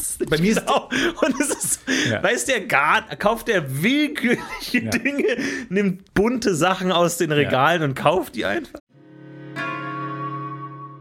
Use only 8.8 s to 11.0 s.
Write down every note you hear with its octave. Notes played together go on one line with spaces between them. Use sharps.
C#3 F3 D#4
E4 F4 C#5 C#6